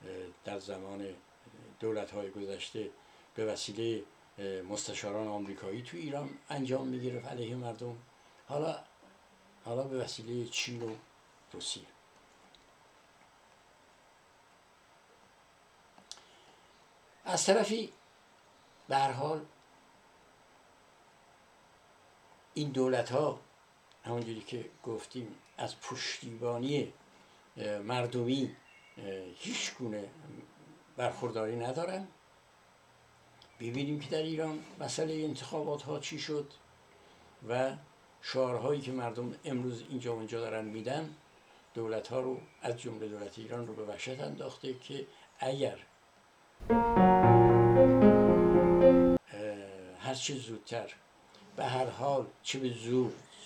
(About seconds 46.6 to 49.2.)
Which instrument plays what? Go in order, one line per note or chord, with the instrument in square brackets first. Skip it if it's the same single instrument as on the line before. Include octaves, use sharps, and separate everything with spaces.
[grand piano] A#3
F#3
A#2
A#2
C4
G#3
F3
F3
C4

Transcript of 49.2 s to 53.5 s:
هر چه زودتر به هر حال چه به زور